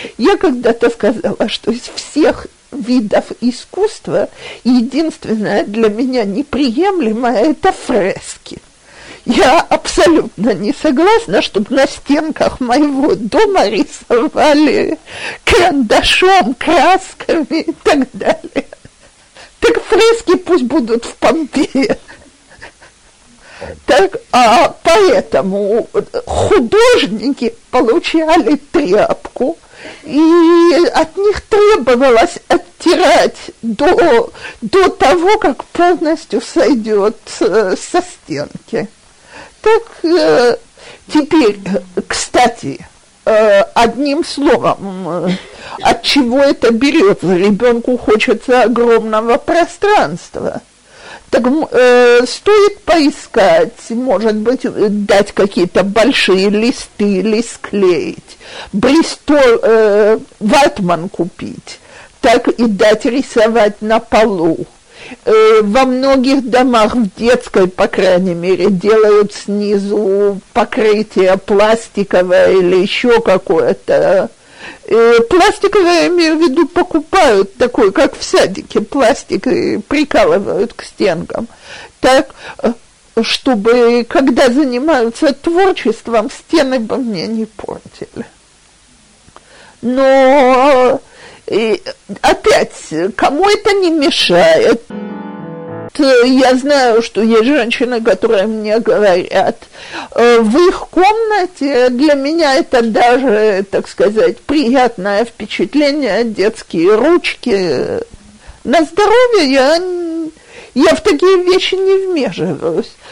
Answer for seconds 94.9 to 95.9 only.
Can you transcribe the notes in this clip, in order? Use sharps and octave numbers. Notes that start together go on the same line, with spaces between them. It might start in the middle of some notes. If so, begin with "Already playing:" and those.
Already playing: F#3 G#3 A3 B3
D4
E3
A2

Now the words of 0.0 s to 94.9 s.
Я когда-то сказала, что из всех видов искусства единственное для меня неприемлемое– это фрески. Я абсолютно не согласна, чтобы на стенках моего дома рисовали карандашом, красками и так далее. Так фрески пусть будут в Помпее. Так, а поэтому художники получали тряпку, и от них требовалось оттирать до, до того, как полностью сойдет э, со стенки. Так э, теперь, кстати, э, одним словом, от чего это берется? Ребенку хочется огромного пространства– так э, стоит поискать, может быть, дать какие-то большие листы или склеить, Бристол, э, ватман купить, так и дать рисовать на полу. Э, во многих домах, в детской, по крайней мере, делают снизу покрытие пластиковое или еще какое-то, Э, пластиковое, я имею в виду, покупают такой, как в садике, пластик и прикалывают к стенкам. Так, э, чтобы, когда занимаются творчеством, стены бы мне не портили. Но и опять, кому это не мешает?